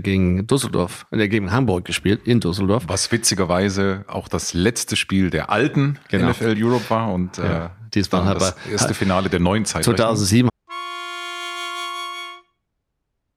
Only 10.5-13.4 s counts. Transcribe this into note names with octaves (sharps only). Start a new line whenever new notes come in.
F4 C#6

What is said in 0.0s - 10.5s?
gegen Düsseldorf, äh, gegen Hamburg gespielt, in Düsseldorf. Was witzigerweise auch das letzte Spiel der alten genau. NFL Europe war und ja, äh, diesmal das erste Finale der neuen Zeit. 2007